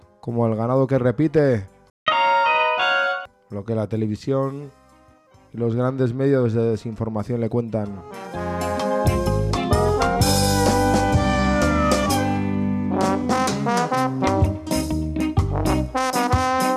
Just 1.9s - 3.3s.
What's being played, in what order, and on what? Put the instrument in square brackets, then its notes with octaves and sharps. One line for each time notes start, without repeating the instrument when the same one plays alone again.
[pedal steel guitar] D#5
[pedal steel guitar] C#5 F5 [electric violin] A#5
[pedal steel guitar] B4 D#5
[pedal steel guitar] C#5 F5 [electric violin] F#5